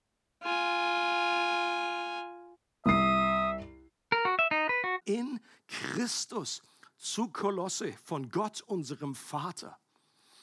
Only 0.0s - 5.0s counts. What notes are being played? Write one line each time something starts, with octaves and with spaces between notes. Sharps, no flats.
F4 G#5
C2 E5 D#6 C7
A#4
F#4
E5
D#4
B4
F#4